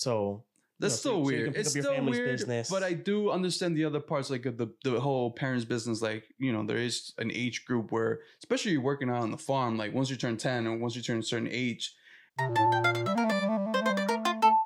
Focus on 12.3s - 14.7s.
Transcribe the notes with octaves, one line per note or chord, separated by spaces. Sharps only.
C3 A#5
A#2
A2 A5
A#2
G5
F5
F5
G3 E5
A#3 A#4
A3
G3 D5
G3
A3
G3
A3
G3 C5
A3
C5
G3
D5
A3 A#4
F4
A3 A4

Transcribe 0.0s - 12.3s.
So That's still so- so weird. pick it's still weird, business. but I do understand the other parts, like the the whole parents' business. Like you know, there is an age group where, especially you're working out on the farm. Like once you turn ten and once you turn a certain age,